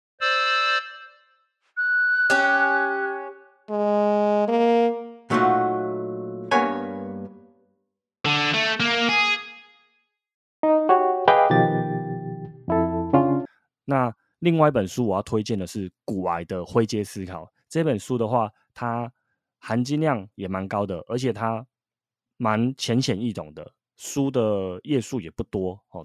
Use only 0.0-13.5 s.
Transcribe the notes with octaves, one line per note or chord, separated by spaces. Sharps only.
C5 D5 E6
F#6
C#4 G4
G#3
A#3
A#2 F#3 A3 D#4 F4 F#4
G2 A#3 B3 A#4 C#5 G#5
D3
A3
A#3
G#4
D#4
F#4 G4 C#5
G#4 B4 D#5 F5 G5 D6
B2 D#3 F3 G4 A6
F2 E4 A4
C#3 C#4 D4 F4